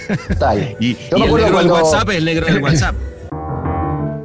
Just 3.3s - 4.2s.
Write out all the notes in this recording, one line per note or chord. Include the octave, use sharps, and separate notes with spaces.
D#2
F1
D#2
D3
A3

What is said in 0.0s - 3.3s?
total. y, el negro del WhatsApp es el negro del WhatsApp.